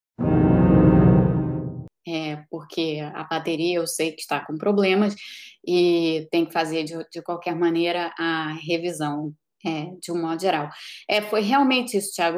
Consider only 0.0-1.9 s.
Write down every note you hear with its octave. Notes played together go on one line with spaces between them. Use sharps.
F#1 B1 E2 C3 D#3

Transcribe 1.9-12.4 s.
é, porque a bateria eu sei que está com problemas e tem que fazer de, de qualquer maneira a revisão é, de um modo geral. É, foi realmente isso, Thiago.